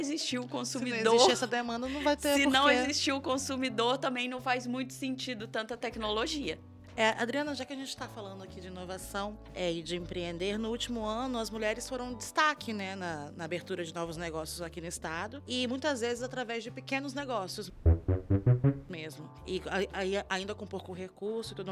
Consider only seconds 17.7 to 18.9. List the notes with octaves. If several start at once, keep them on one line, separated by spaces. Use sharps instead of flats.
E2
F#2
G2
B2
C#3